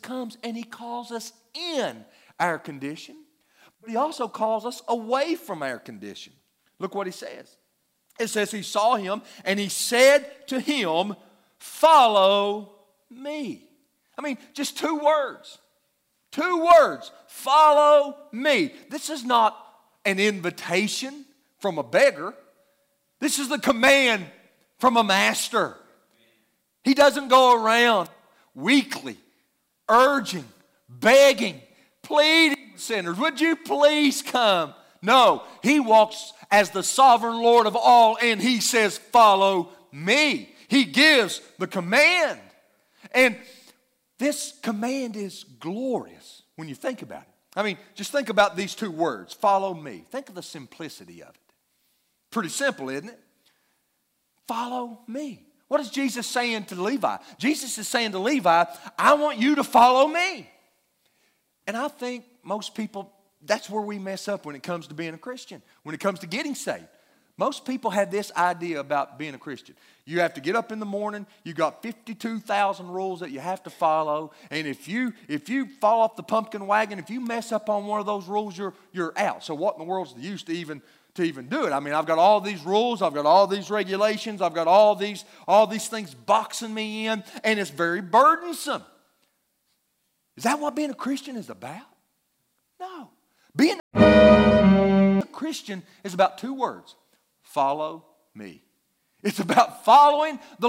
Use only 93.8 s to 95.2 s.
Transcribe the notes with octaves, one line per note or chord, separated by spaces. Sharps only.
D2 G#2 B4 D#5
G3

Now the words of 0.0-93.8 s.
comes and He calls us in our condition, but He also calls us away from our condition. Look what He says. It says, He saw him and He said to him, Follow me. I mean, just two words. Two words. Follow me. This is not an invitation from a beggar. This is the command from a master. He doesn't go around weakly urging, begging, pleading sinners, would you please come? No, he walks as the sovereign Lord of all and he says, Follow me. He gives the command. And this command is glorious when you think about it. I mean, just think about these two words follow me. Think of the simplicity of it. Pretty simple, isn't it? Follow me. What is Jesus saying to Levi? Jesus is saying to Levi, I want you to follow me. And I think most people, that's where we mess up when it comes to being a Christian, when it comes to getting saved. Most people have this idea about being a Christian. You have to get up in the morning, you got 52,000 rules that you have to follow, and if you if you fall off the pumpkin wagon, if you mess up on one of those rules, you're you're out. So what in the world's the use to even to even do it? I mean, I've got all these rules, I've got all these regulations, I've got all these all these things boxing me in, and it's very burdensome. Is that what being a Christian is about? No. Being